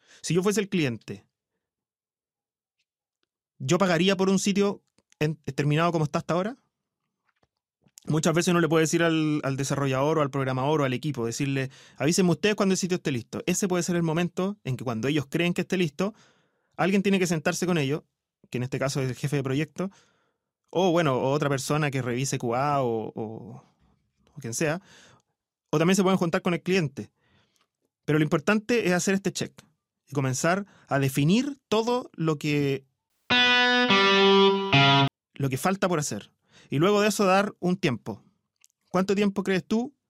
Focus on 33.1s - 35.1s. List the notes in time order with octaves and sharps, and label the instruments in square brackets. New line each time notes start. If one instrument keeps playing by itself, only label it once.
[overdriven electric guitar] B3
G3
C#3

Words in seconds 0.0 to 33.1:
Si yo fuese el cliente, ¿yo pagaría por un sitio terminado como está hasta ahora? Muchas veces uno le puede decir al, al, desarrollador o al programador o al equipo, decirle, avísenme ustedes cuando el sitio esté listo. Ese puede ser el momento en que cuando ellos creen que esté listo, alguien tiene que sentarse con ellos, que en este caso es el jefe de proyecto, o bueno, otra persona que revise QA o, o, quien sea, o también se pueden juntar con el cliente. Pero lo importante es hacer este check y comenzar a definir todo lo que,